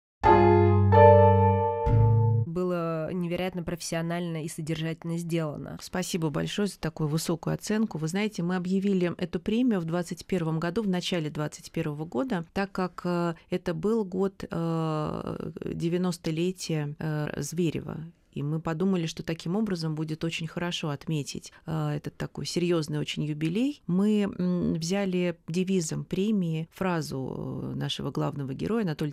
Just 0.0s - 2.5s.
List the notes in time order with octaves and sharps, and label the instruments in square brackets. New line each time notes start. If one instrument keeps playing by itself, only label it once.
[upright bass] G2 [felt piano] F4 G#4 A5
[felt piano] A4 D5 [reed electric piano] A#4 A5
[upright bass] A2 C#3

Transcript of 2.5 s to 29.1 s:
было невероятно профессионально и содержательно сделано. Спасибо большое за такую высокую оценку. Вы знаете, мы объявили эту премию в 2021 году, в начале 2021 года, так как э, это был год э, 90-летие э, Зверева, и мы подумали, что таким образом будет очень хорошо отметить э, этот такой серьезный очень юбилей. Мы взяли девизом премии фразу э, нашего главного героя Анатолия